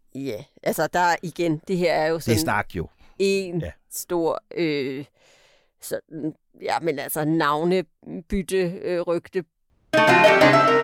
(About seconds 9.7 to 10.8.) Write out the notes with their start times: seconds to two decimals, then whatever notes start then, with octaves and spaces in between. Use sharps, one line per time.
9.93 A3 D#4
10.07 F3 C4 F4 F#4
10.24 G3 G4 A4 A#4 D#5
10.41 C#3 G#3 C4 D4 D#4
10.53 E5
10.68 A#4